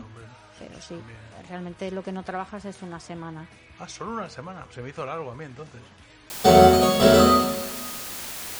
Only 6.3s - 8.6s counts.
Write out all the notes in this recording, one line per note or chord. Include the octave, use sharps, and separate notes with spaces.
E2 D#3 F#3 A3 F#5
D#5
C#5
E2 D#3 F#3 A3 E5
E5
D#5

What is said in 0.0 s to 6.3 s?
Claro. Pero sí, También. realmente lo que no trabajas es una semana. Ah, solo una semana. Se me hizo largo a mí entonces.